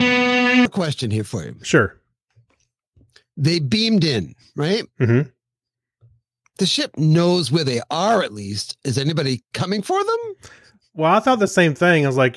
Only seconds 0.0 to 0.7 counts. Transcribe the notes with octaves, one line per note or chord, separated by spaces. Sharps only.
B3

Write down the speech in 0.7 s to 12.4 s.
a question here for you. sure. They beamed in, right? hmm The ship knows where they are. At least is anybody coming for them? Well, I thought the same thing. I was like,